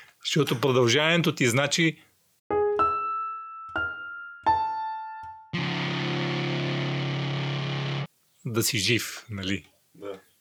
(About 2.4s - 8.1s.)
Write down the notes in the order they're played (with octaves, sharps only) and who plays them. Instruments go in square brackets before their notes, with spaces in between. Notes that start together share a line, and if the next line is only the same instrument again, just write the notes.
[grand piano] G#4
E6
F6
A5
[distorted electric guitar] C#3 F3